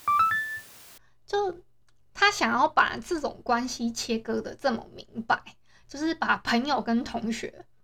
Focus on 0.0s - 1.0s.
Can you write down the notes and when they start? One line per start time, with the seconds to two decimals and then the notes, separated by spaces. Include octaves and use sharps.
0.08 D6
0.19 E6
0.31 A6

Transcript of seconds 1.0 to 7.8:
就他想要把这种关系切割的这么明白，就是把朋友跟同学